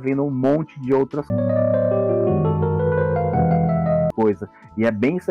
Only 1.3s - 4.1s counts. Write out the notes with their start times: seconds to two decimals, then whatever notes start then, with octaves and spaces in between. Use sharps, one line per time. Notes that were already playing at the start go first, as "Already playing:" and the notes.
Already playing: A2 F#3 B3 D5
1.38 C#5
1.49 D#5
1.56 D5
1.74 C5
1.91 G4
2.09 F4
2.27 F#2 D#3 G#3 F#4
2.45 A4
2.62 A#4
2.79 B4
2.92 B4
2.98 C5
3.16 F5
3.33 F2 C3 E3 G#3 F#5
3.51 F5
3.69 E5
3.86 D#5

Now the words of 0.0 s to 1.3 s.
vendo um monte de outras